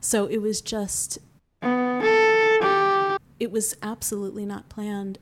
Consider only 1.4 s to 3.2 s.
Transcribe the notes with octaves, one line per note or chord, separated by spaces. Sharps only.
B3
A4
G4